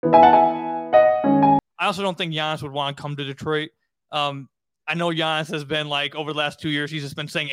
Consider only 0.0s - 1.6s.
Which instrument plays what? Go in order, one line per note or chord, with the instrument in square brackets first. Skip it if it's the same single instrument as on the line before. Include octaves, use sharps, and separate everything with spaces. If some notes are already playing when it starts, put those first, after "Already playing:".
[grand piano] E3 B3
E5 G#5
F#5 A5
E5 G#5
D#5 F#5
D#3 G#3 C#4
G#5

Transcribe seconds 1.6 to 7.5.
I also don't think Giannis would want to come to Detroit. Um, I know Giannis has been like over the last two years, he's just been saying